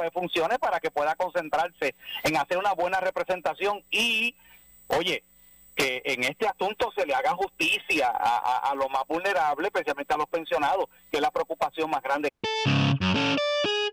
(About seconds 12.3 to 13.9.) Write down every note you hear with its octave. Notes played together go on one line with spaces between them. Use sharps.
A4
G#2 C#3
F#2
C#4 A4
D5
G#4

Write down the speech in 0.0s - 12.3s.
funciones para que pueda concentrarse en hacer una buena representación y, oye, que en este asunto se le haga justicia a, a, los más vulnerables, especialmente a los pensionados, que es la preocupación más grande